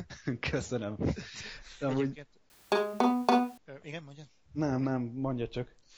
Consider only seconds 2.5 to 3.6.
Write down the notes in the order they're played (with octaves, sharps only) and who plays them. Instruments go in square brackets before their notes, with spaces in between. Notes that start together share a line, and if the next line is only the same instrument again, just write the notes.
[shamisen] G#3
B3
B3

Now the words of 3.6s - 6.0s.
Igen, mondja? Nem, nem, mondja csak.